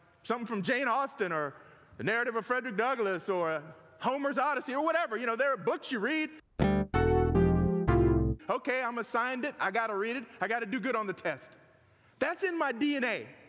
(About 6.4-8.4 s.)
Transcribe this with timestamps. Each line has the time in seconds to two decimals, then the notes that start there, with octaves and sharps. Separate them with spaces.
6.60 D2 F3 G3
6.94 E1 F#4 A4 F#5
7.35 F3 G#3 G4
7.88 C2 A2 E4 F4 G4